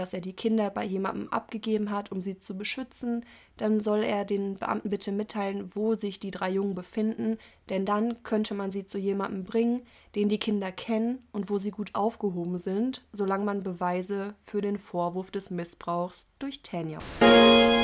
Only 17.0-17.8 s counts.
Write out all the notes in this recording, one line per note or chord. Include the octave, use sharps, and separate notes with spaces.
A#3 F4 G#4 C#5 G#5 C6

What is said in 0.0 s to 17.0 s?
dass er die Kinder bei jemandem abgegeben hat, um sie zu beschützen, dann soll er den Beamten bitte mitteilen, wo sich die drei Jungen befinden, denn dann könnte man sie zu jemandem bringen, den die Kinder kennen und wo sie gut aufgehoben sind, solange man Beweise für den Vorwurf des Missbrauchs durch Tanya